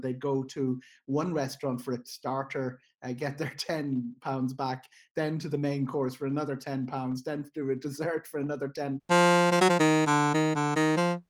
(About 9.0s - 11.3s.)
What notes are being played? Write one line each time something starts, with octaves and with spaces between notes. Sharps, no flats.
F3
F3
F#3
F3
D#3
D3
D#3
D3
D#3
F3